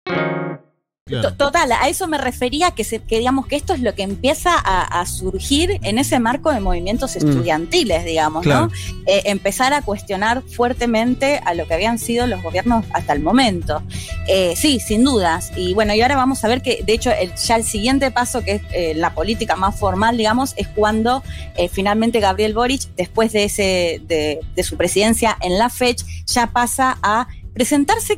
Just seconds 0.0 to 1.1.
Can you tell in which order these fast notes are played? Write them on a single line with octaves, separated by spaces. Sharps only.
F#4 F3 C#4 D#3 D#4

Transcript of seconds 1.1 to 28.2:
to- total, a eso me refería que, se, que digamos que esto es lo que empieza a, a surgir en ese marco de movimientos Mm. estudiantiles, digamos, Claro. ¿no? Eh, empezar a cuestionar fuertemente a lo que habían sido los gobiernos hasta el momento. Eh, sí, sin dudas. Y bueno, y ahora vamos a ver que, de hecho, el, ya el siguiente paso, que es eh, la política más formal, digamos, es cuando eh, finalmente Gabriel Boric, después de, ese, de, de su presidencia en la FECH, ya pasa a presentarse